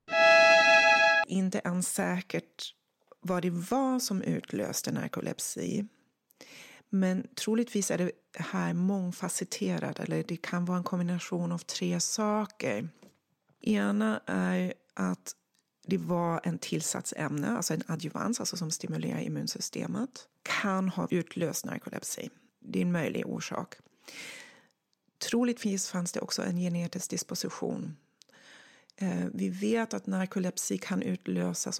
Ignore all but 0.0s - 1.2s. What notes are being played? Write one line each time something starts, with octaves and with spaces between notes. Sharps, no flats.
E5 G#5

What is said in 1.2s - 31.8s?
inte ens säkert vad det var som utlöste narkolepsi. Men troligtvis är det här mångfacetterat, eller det kan vara en kombination av tre saker. Ena är att det var en tillsatsämne, alltså en adjuvans, alltså som stimulerar immunsystemet, kan ha utlöst narkolepsi. Det är en möjlig orsak. Troligtvis fanns det också en genetisk disposition. Eh, vi vet att narkolepsi kan utlösas